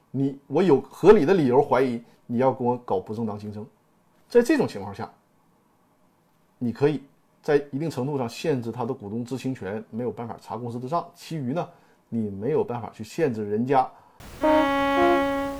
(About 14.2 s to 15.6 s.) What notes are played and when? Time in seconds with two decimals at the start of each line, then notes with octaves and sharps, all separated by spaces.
14.43 C#4 D#4
14.97 F4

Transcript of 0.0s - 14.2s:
你我有合理的理由怀疑你要跟我搞不正当竞争，在这种情况下，你可以在一定程度上限制他的股东知情权，没有办法查公司的账。其余呢，你没有办法去限制人家